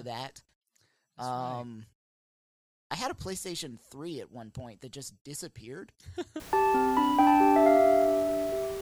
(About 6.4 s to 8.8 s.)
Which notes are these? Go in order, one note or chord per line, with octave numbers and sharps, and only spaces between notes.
G4 A5
C4
D4 B5
D4 G5
A5
G4
E5
G4 F5
E5
D4
D4
G4
G4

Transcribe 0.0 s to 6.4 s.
that. That's right. um, I had a PlayStation 3 at one point that just disappeared,